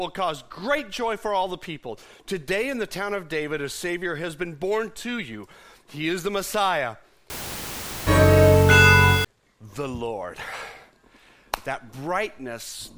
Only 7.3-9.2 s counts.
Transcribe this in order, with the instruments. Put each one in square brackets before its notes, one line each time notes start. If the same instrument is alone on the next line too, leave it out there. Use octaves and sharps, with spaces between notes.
[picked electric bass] F#1 C#3 [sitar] E2 D#4 C#5 [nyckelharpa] A4
[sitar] B3 G#4 [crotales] F#6 C7 E7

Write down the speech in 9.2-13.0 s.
the Lord that brightness,